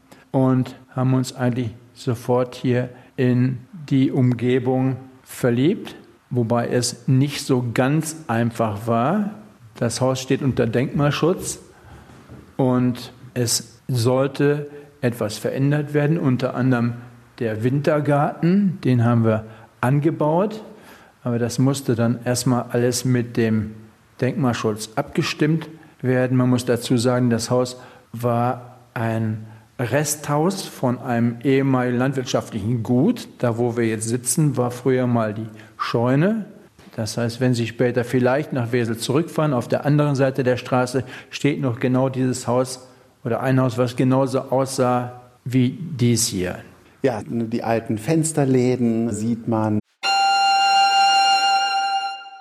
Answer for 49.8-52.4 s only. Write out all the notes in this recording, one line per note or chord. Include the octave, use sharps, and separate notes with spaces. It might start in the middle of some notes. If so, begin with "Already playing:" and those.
G5 F6